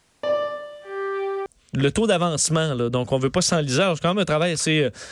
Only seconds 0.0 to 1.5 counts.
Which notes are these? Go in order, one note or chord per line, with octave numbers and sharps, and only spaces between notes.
D5
G4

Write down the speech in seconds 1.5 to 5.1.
le taux d'avancement, donc on veut pas s'enliser. C'est quand même un travail assez,